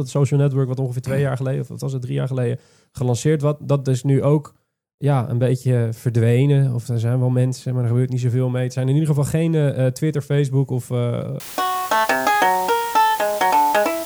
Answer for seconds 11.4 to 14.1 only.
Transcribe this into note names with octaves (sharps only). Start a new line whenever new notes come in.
F#4
A3
C3
G#4
F#3
A#4
A4
G#3
F#3
D3
G#3
E4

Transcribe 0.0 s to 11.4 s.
Het social network wat ongeveer twee jaar geleden, of wat was het, drie jaar geleden gelanceerd. Wat, dat is nu ook ja, een beetje verdwenen. Of er zijn wel mensen, maar er gebeurt niet zoveel mee. Het zijn in ieder geval geen uh, Twitter, Facebook of, uh,